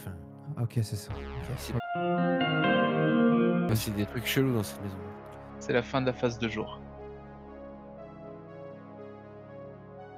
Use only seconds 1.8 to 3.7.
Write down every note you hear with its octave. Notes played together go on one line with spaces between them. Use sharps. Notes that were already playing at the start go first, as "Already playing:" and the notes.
Already playing: F5
F3
C4
D#3 F5
G3 A#3 C5
D#3
A#3
F3